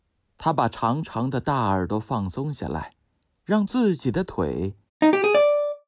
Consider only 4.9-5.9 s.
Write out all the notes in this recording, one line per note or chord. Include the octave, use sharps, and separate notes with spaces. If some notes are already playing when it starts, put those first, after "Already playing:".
D#4
G4
G#4
D5